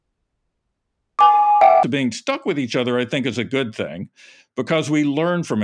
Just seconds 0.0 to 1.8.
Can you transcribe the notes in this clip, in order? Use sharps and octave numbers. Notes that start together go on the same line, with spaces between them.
G#5 D6
E5 F#5 G5